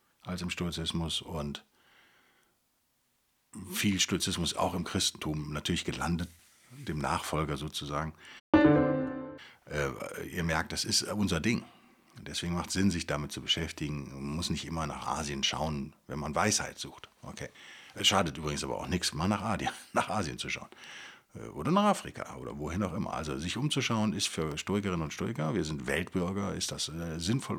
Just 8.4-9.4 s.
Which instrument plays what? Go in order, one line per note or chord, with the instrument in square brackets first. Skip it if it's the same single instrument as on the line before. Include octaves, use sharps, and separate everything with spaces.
[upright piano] D4
D3
C4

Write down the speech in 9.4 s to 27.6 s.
äh, ihr merkt, das ist unser Ding. Deswegen macht es Sinn, sich damit zu beschäftigen. Man muss nicht immer nach Asien schauen, wenn man Weisheit sucht. Okay. Es schadet übrigens aber auch nichts, mal nach, Asien, nach Asien zu schauen. Äh, oder nach Afrika oder wohin auch immer. Also sich umzuschauen ist für Stoikerinnen und Stoiker, wir sind Weltbürger, ist das äh, sinnvoll